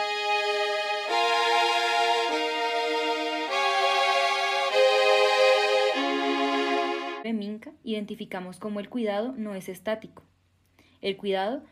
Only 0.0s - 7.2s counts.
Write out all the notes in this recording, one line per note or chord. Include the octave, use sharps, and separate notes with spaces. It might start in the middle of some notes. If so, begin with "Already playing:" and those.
Already playing: G#4 D#5 G#5
F4 A#4 F5 G#5
D#4 A#4 F5
G4 C#5 F5 G#5
G#4 C5 D#5 G5
C#4 F4 G#4